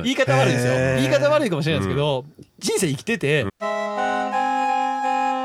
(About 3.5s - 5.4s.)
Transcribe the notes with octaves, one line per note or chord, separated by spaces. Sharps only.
G#3 E5
C4 F#5
C4 G#5
C4
C4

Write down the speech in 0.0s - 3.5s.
言い方悪いですよ、言い方悪いかもしれないですけど、人生生きてて、うん。